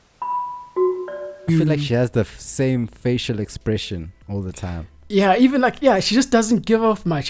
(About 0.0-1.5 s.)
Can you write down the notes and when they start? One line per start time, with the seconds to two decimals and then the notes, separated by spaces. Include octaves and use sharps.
0.22 B5
0.76 F#4
1.08 D5